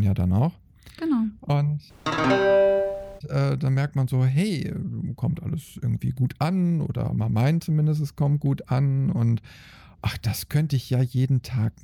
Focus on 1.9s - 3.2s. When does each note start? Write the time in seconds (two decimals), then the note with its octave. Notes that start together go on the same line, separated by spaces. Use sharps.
2.06 D#3
2.12 E3
2.18 D#3
2.24 C3
2.30 G3